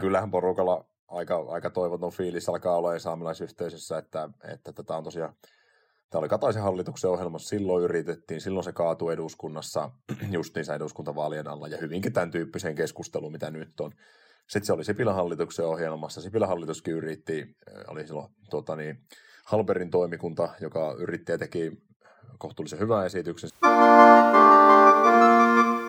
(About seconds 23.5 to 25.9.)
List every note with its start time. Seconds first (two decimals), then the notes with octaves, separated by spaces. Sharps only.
23.63 A#3 D4 F4 D6
23.81 C6
23.98 C6
24.16 A#5
24.33 A3 D4 G4 C6
24.51 A#5
24.69 C6
24.86 D6
25.03 A#3 F4 D6
25.21 E6
25.39 D6
25.57 D6